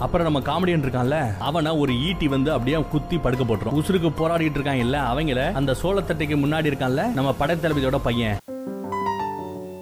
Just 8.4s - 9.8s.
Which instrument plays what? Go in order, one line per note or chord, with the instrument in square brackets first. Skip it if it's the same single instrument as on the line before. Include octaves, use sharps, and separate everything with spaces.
[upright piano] C4
G3
G2
[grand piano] B5
[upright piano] G2 [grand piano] A#5
[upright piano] D3 [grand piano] A5
[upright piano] F#2
F#2